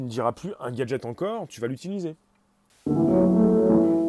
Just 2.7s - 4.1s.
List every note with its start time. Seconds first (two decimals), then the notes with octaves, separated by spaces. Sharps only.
2.86 D3
2.96 E3
3.07 F#3
3.20 F#3
3.33 A3
3.45 A3
3.57 F#3
3.69 E3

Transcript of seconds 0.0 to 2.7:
ne diras plus un gadget encore, tu vas l'utiliser.